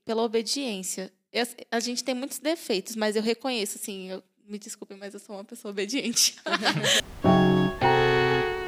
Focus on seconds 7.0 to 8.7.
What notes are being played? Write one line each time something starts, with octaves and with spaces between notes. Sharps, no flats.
C#3 F#3 D#4 F#4 C#5 E5 G5
C3 F#4 G#4 A4 G5 A#5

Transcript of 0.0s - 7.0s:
Pela obediência. Eu, a gente tem muitos defeitos, mas eu reconheço, assim, eu, me desculpem, mas eu sou uma pessoa obediente.